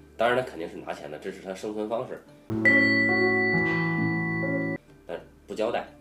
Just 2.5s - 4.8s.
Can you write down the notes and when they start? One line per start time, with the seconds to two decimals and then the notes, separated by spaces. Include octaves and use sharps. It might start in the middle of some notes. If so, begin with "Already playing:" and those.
Already playing: A2 F#3
2.65 C#4 B6
3.09 F#4
3.53 E3
3.98 A2
4.43 C#4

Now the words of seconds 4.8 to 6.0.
但不交代。